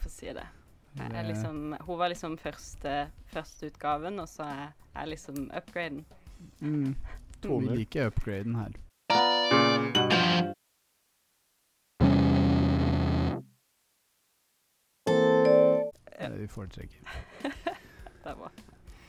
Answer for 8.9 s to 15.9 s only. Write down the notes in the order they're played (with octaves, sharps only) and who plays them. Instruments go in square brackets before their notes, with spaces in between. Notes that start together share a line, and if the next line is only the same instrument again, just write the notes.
[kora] B3 F4 [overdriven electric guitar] D5 [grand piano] A#5
[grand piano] A#2 C#3
[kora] G2 B2 F#5 [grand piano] F#7
[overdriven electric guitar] E2 F3 [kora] F4 C5
[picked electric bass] E2 C3 G3 C#4
[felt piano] E3 A#3 [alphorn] C4 [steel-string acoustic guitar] A4
[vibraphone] D5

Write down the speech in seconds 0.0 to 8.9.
Få si det. Er liksom, hun var liksom første, første utgaven, og så er jeg liksom upgraden. Mm. Vi liker upgraden her.